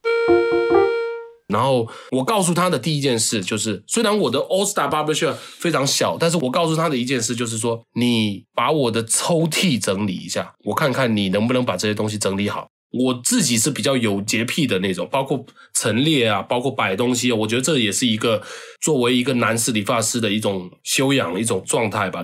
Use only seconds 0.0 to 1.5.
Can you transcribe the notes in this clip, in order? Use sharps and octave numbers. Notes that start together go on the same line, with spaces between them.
A#4
F4
F4
F4
G4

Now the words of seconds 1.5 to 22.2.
然后我告诉她的第一件事就是，虽然我的 All Star Barbershop 非常小，但是我告诉她的一件事就是说，你把我的抽屉整理一下，我看看你能不能把这些东西整理好。我自己是比较有洁癖的那种，包括陈列啊，包括摆东西，我觉得这也是一个作为一个男士理发师的一种修养一种状态吧。